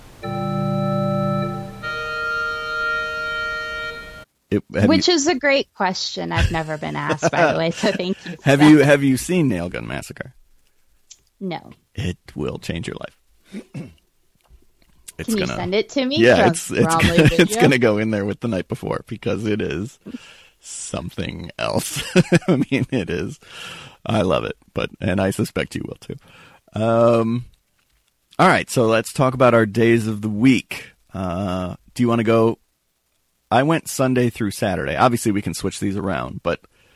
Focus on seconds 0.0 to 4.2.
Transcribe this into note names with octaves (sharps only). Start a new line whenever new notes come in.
A#2 D3 G3 D5 G5 E6
A#4 D#5 D#6 F6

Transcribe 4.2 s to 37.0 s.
It, Which you, is a great question. I've never been asked, by the way. So thank you. have that. you have you seen Nail Gun Massacre? No. It will change your life. It's Can you gonna send it to me? yeah, it's it's gonna, it's gonna go in there with the night before because it is something else. I mean, it is. I love it, but and I suspect you will too. Um, all right, so let's talk about our days of the week. Uh, do you want to go? I went Sunday through Saturday. Obviously, we can switch these around, but